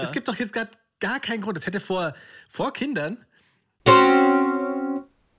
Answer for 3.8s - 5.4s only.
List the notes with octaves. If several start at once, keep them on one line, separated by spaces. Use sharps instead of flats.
C4 C#4 F#4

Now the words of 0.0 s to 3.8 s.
Es gibt doch jetzt gar, gar keinen Grund. Es hätte vor, vor Kindern,